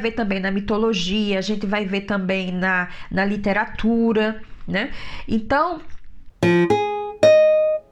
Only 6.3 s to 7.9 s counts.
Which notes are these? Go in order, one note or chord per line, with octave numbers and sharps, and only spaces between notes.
F3
G#4
D#5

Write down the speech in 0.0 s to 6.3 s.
ver também na mitologia, a gente vai ver também na, na literatura, né? Então,